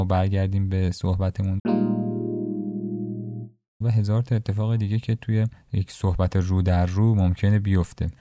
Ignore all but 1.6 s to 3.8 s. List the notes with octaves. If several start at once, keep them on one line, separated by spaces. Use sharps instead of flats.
A#2 G3 G#3 D#4 F4